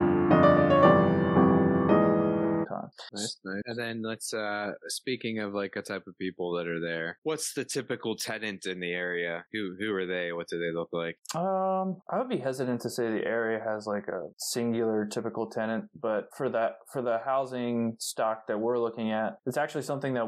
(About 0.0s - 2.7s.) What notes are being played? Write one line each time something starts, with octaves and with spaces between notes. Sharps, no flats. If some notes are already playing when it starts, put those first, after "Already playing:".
Already playing: G1 F2 D3 F3
G1 F2 D3 F3 D#5
D5
D5
C#5
G1 F2 C3 E3 D5
G1 F2 C3 E3
A#1 G#2 E3 D#5
E3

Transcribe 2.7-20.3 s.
time. Nice, nice. And then let's uh speaking of like a type of people that are there, what's the typical tenant in the area? Who who are they? What do they look like? Um, I would be hesitant to say the area has like a singular typical tenant, but for that for the housing stock that we're looking at, it's actually something that